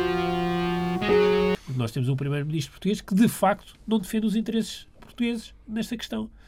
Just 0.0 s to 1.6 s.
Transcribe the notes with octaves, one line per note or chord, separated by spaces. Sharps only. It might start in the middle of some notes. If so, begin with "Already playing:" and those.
Already playing: F3 F#4
G#3
F#3 G#4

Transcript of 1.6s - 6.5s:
Nós temos um Primeiro-Ministro português que, de facto, não defende os interesses portugueses nesta questão.